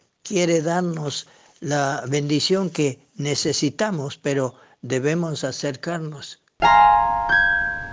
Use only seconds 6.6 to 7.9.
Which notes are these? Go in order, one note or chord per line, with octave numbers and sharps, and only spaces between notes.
F5 G#5 A#5 C6
G6 G#6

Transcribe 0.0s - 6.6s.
quiere darnos la bendición que necesitamos, pero debemos acercarnos